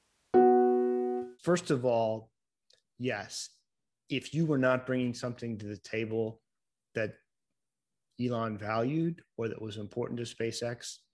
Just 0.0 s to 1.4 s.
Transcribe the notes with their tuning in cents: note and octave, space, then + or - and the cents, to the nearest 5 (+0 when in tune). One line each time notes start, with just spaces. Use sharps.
B3 +0 F#4 +0